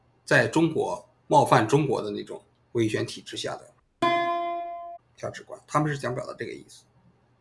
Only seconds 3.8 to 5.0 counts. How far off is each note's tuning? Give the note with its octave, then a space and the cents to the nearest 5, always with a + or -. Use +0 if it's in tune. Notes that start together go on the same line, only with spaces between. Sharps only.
F4 -25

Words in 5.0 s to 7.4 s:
价值观。他们是想表达这个意思。